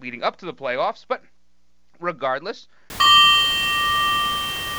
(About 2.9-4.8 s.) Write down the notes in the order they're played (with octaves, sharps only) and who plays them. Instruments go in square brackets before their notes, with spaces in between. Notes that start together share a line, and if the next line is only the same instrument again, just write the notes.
[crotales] C#6 D6 A#6 G7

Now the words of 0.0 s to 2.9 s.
leading up to the playoffs. But regardless,